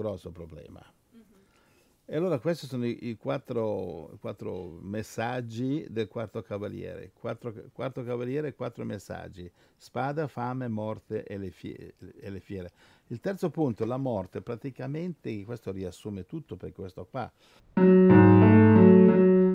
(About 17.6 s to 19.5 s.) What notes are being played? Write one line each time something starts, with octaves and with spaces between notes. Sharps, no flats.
F#3
G#2
A3
F#3
F#3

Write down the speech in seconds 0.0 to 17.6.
grosso problema. E allora questi sono i, i quattro, quattro messaggi del quarto cavaliere. Quattro, quarto cavaliere, quattro messaggi. Spada, fame, morte e le, fie- e le fiere. Il terzo punto, la morte, praticamente, questo riassume tutto perché questo qua